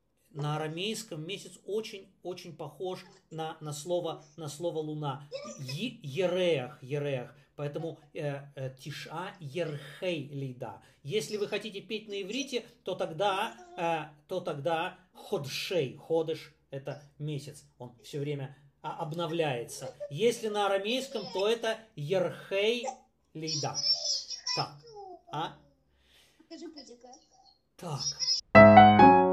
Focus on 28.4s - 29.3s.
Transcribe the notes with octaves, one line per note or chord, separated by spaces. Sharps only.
G#2 E5
F#5
F#3 C#4 G#5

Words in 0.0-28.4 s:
на арамейском месяц очень-очень похож на, на, слово, на слово луна. Е- ереах. Поэтому э, э, тиша ерхей лейда. Если вы хотите петь на иврите, то тогда, э, то тогда ходшей, ходыш это месяц. Он все время а, обновляется. Если на арамейском, то это ерхей лейда. Так, а? Скажи. Так.